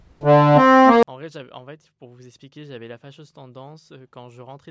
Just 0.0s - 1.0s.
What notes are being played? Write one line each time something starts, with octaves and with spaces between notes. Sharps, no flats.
D3
C4
A#3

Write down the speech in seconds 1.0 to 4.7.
En vrai en fait pour vous expliquer j'avais la fâcheuse tendance euh, quand je rentrais